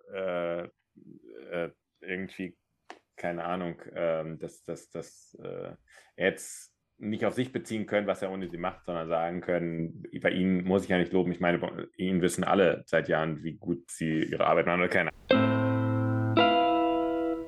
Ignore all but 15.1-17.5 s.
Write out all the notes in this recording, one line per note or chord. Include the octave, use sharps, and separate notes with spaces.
A2 C4 C5
E4 B4 F5